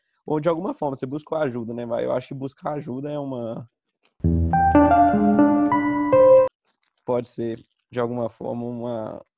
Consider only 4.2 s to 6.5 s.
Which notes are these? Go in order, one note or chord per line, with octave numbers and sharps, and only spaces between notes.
E2
G5
D4
F5
G#3
D4
B5
C5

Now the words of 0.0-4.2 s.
Ou de alguma forma, você buscou ajuda, né? Eu acho que buscar ajuda é uma.